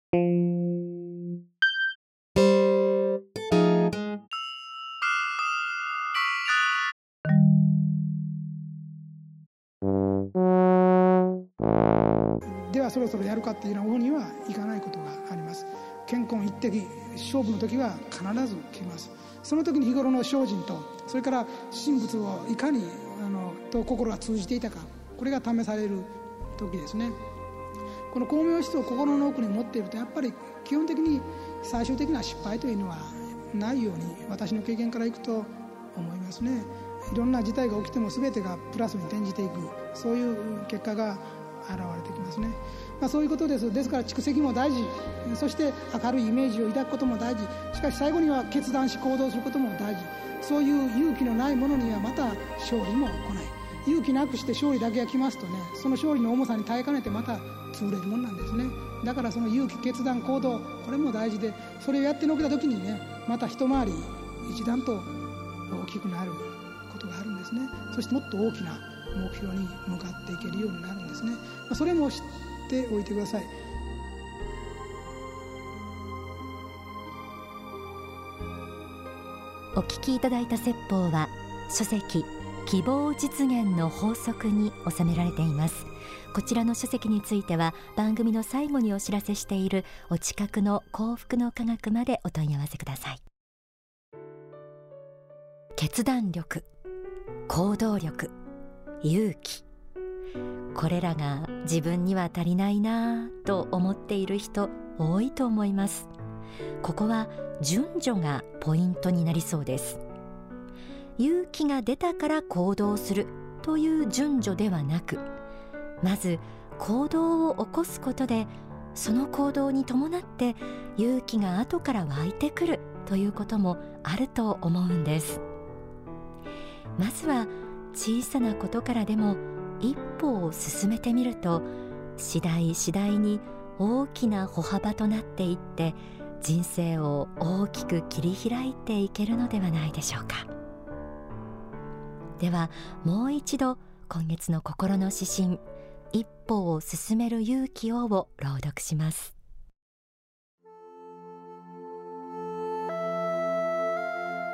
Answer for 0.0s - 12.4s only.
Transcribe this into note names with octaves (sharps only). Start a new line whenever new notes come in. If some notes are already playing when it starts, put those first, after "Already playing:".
F3
G6
G3 C5
A4
F3 A3 D#4 G#4
G#3
E6 F7
D6 D#6 F6 F#6 C7 E7
D#6 E7
C#6 E6 B6 D7 F#7
D#6 F#6 A6 D7 E7 F7
D#3 G3
G2
F#3
A1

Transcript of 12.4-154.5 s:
ではそろそろやるかっていうような方にはいかないことがあります。健康一滴勝負の時は必ず来ます。その時に日頃の精進とそれから神仏をいかにあのと心が通じていたかこれが試される時ですね。この光明質を心の奥に持っているとやっぱり基本的に最終的な失敗というのはないように私の経験からいくと思いますね。いろんな事態が起きても全てがプラスに転じていくそういう結果が現れてきますね、まあ、そういうことです。ですから蓄積も大事。そして明るいイメージを抱くことも大事。しかし最後には決断し行動することも大事。そういう勇気のないものにはまた勝利も来ない。勇気なくして勝利だけが来ますとねその勝利の重さに耐えかねてまた潰れるもんなんですね。だからその勇気決断行動これも大事でそれをやってのけた時にねまた一回り一段と大きくなる。ですね。そしてもっと大きな目標に向かっていけるようになるんですね。それも知っておいてください。お聞きいただいた説法は書籍希望実現の法則に収められています。こちらの書籍については番組の最後にお知らせしているお近くの幸福の科学までお問い合わせください。決断力。行動力勇気。これらが自分には足りないなぁと思っている人多いと思います。ここは順序がポイントになりそうです。勇気が出たから行動するという順序ではなくまず行動を起こすことでその行動に伴って勇気が後から湧いてくるということもあると思うんです。まずは小さなことからでも一歩を進めてみると次第次第に大きな歩幅となっていって人生を大きく切り開いていけるのではないでしょうか。ではもう一度今月の心の指針一歩を進める勇気をを朗読します。